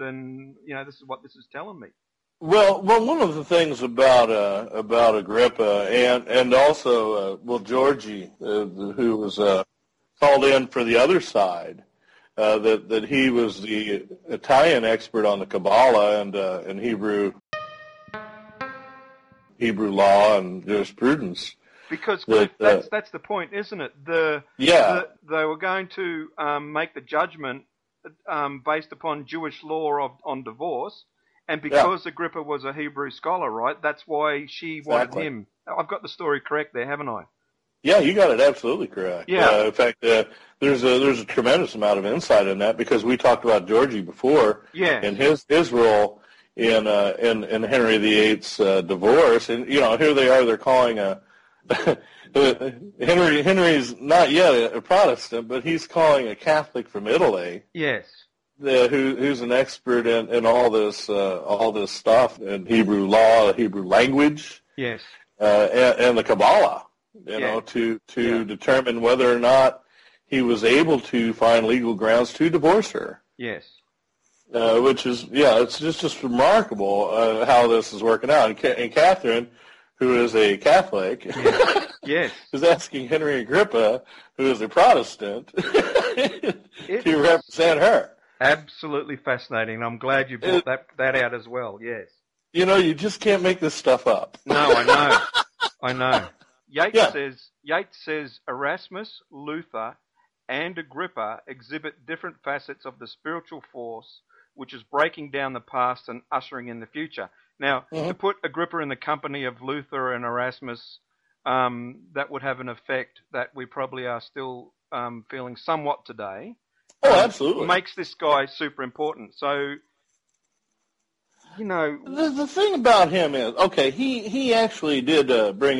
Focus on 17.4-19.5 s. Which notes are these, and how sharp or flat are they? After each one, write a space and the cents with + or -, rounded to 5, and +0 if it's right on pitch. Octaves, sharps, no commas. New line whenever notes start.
D#5 -20
A3 -45
C4 +15